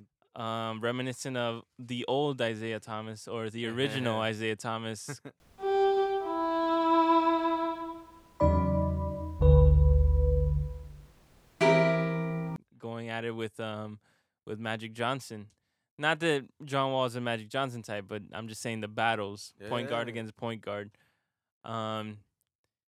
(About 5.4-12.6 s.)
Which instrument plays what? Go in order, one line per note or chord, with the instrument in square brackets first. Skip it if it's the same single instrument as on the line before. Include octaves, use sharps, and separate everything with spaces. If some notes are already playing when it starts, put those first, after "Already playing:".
[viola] G4
E4
[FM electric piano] E2 C#3 F#3 D#4 D5 B5
G#1 D2 D3 B4
[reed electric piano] E3 C4 [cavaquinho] E4 G4 A#4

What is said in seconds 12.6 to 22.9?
going at it with um with Magic Johnson. Not that John Wall is a Magic Johnson type, but I'm just saying the battles, point guard against point guard. Um,